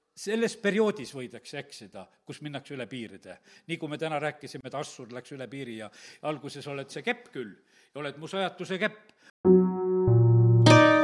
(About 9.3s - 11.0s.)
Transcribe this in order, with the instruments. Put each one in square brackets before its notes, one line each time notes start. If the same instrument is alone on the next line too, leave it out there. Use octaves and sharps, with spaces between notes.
[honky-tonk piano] F#3
[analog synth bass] A#2
[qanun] D#4 D5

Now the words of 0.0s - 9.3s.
selles perioodis võidakse eksida, kus minnakse üle piiride. nii kui me täna rääkisime, et Assur läks üle piiri ja alguses oled see kepp küll oled mu sajatuse kepp,